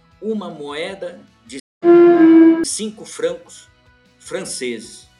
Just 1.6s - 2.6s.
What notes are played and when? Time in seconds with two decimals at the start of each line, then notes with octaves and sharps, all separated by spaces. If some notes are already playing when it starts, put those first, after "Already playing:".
1.84 F4
2.19 E4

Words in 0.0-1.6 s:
uma moeda de